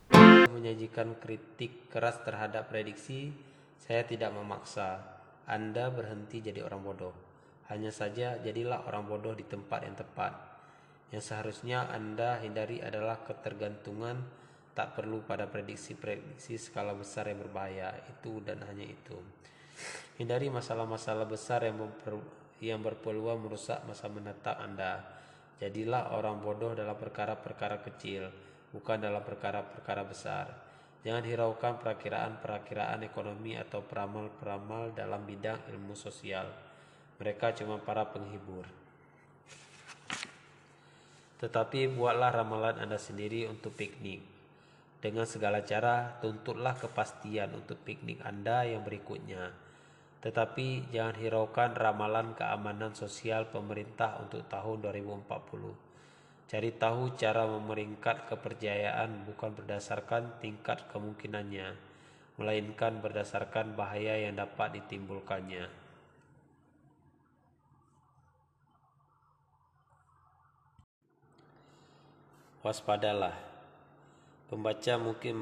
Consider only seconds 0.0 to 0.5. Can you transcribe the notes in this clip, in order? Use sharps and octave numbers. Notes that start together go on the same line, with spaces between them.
F3 A3 C4 F4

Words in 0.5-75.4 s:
menyajikan kritik keras terhadap prediksi, saya tidak memaksa anda berhenti jadi orang bodoh. Hanya saja jadilah orang bodoh di tempat yang tepat. Yang seharusnya Anda hindari adalah ketergantungan tak perlu pada prediksi-prediksi skala besar yang berbahaya. Itu dan hanya itu. Hindari masalah-masalah besar yang, yang berpeluang merusak masa menetap Anda. Jadilah orang bodoh dalam perkara-perkara kecil, bukan dalam perkara-perkara besar. Jangan hiraukan perakiraan-perakiraan ekonomi atau peramal-peramal dalam bidang ilmu sosial. Mereka cuma para penghibur. Tetapi buatlah ramalan Anda sendiri untuk piknik. Dengan segala cara, tuntutlah kepastian untuk piknik Anda yang berikutnya. Tetapi jangan hiraukan ramalan keamanan sosial pemerintah untuk tahun 2040. Cari tahu cara memeringkat kepercayaan bukan berdasarkan tingkat kemungkinannya, melainkan berdasarkan bahaya yang dapat ditimbulkannya. Waspadalah. Pembaca mungkin